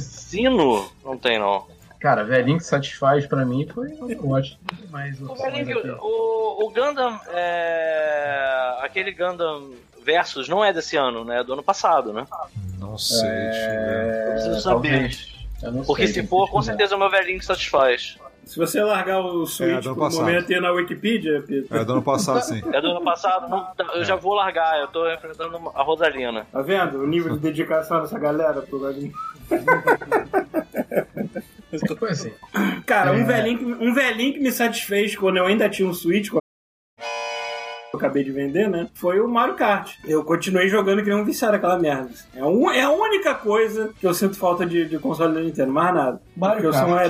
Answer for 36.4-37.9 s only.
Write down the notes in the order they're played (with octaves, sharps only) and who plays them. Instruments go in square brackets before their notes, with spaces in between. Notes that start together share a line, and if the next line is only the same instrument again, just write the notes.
[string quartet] A#4 D5 F5 F#5 G#5 B5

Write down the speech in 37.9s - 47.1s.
acabei de vender, né? Foi o Mario Kart. Eu continuei jogando que nem um viciado aquela merda. É, um, é a única coisa que eu sinto falta de, de console da Nintendo, mais nada. Mario porque eu sou um Kart.